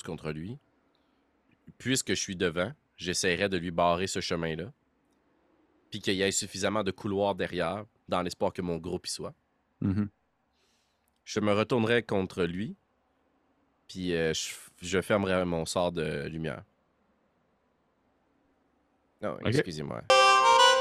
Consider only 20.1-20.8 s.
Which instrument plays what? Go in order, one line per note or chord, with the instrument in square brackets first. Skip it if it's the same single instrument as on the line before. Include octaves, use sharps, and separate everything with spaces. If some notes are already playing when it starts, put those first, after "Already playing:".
Already playing: [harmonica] G4 [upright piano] C5
[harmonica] A#4
B4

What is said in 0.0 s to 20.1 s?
contre lui, puisque je suis devant, j'essaierai de lui barrer ce chemin-là, puis qu'il y ait suffisamment de couloirs derrière, dans l'espoir que mon groupe y soit. Mhm. Je me retournerai contre lui, puis euh, je, je fermerai mon sort de lumière. Non, excusez-moi.